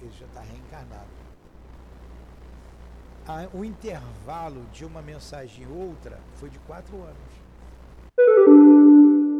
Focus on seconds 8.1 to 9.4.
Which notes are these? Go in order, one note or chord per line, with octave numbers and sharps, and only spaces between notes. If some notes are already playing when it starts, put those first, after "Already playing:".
B4
A4
G4
D4